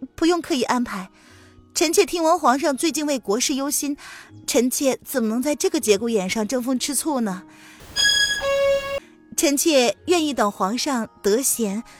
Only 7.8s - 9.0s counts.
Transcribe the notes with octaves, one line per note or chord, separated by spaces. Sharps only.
G#6
C#5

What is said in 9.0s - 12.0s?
臣妾愿意等皇上得闲